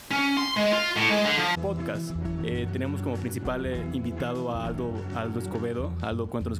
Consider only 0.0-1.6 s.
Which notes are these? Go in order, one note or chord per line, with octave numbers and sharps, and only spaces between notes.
C#4
C6
G#3
F4
A2
G#3
D3
F3